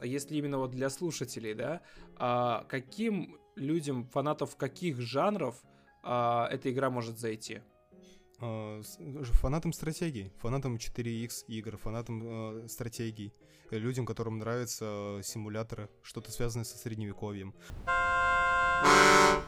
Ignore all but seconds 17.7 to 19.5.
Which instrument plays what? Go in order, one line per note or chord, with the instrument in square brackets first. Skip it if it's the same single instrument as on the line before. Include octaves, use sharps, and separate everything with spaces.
[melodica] C5 F5
[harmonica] D3 F#3 G3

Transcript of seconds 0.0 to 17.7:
А если именно вот для слушателей, да, а каким людям, фанатов каких жанров а, эта игра может зайти? А, фанатам стратегий, фанатам 4X игр, фанатам э, стратегий, людям, которым нравятся симуляторы, что-то связанное со средневековьем.